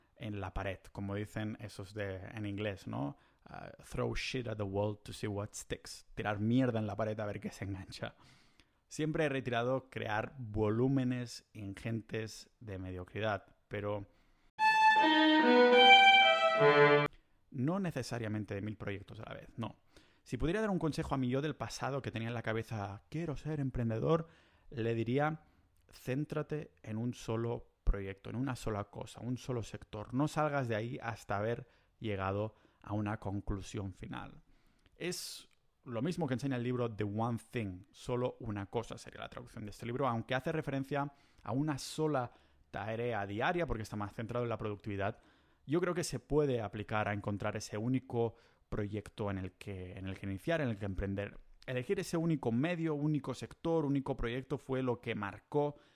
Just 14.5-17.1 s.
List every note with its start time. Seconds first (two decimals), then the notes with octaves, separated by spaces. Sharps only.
14.60 A5
14.99 D#4
15.42 B3
15.75 G5
16.25 E5
16.58 D3